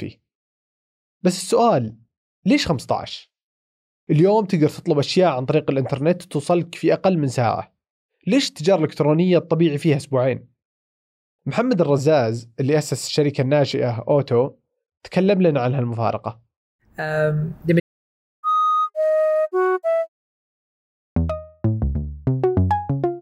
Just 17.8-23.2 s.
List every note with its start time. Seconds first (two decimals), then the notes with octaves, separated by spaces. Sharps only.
18.45 D#6
18.96 D#5
19.53 F#4
19.84 E5
21.16 E2
21.29 D#5
21.64 A2
21.82 C#2
21.95 D2
22.27 C3
22.44 F#4
22.57 F#2
22.71 G#5
22.89 C#3
23.04 F4